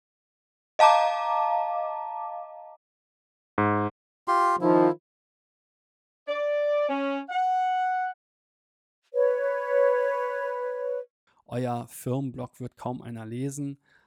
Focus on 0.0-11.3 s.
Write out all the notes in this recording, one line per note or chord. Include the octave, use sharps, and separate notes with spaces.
D#5 F5 A5 A#5 D6
G#2
F4 G4 C6
D#3 F3 E4
D5
C#4
F#5
B4 C#5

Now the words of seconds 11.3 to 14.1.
Euer Firmenblog wird kaum einer lesen.